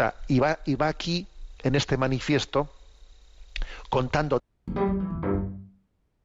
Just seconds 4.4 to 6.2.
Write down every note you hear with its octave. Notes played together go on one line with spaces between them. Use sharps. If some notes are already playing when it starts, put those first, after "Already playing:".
E3
G3
G3
E3
E2
G2
G2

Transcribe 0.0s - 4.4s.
sea, iba, iba aquí en este manifiesto contando